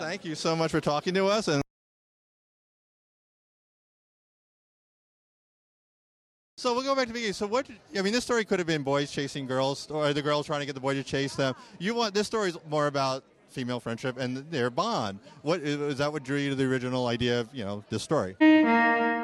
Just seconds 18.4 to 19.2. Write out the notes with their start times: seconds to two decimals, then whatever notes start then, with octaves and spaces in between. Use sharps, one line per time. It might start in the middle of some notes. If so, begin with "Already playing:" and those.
Already playing: D#4
18.66 A#3